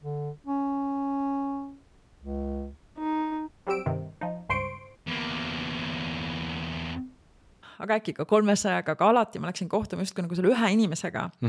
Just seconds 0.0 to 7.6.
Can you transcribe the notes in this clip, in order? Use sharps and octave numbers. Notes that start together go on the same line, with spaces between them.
D3
C#4
C#2
D#4
F#3 G3 C4 G4 E6 D7
G2 C3 D#3
F3 D#4
C#2 G2 C5 C6 C#6 D7
E2 A#3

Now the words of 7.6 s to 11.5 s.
aga äkki ka kolmesajaga, aga alati ma läksin kohtuma justkui nagu selle ühe inimesega mm.